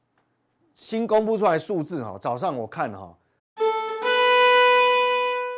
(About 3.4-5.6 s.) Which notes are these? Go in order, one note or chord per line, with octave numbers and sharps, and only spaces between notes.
A4
B4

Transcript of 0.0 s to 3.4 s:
新公布出来数字哈，早上我看哈，